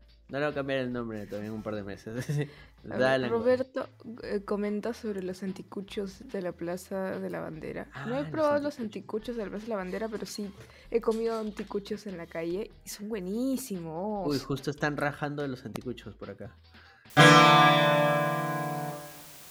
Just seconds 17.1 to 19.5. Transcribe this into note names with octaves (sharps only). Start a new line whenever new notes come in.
D3 E3 A#3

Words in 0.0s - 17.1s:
No le voy a cambiar el nombre todavía en un par de meses. Ver. Roberto eh, comenta sobre los anticuchos de la Plaza de la Bandera. no Ah, he los probado los anticuchos de la Plaza de la Bandera, pero sí he comido anticuchos en la calle y son buenísimos. Uy, justo están rajando de los anticuchos por acá.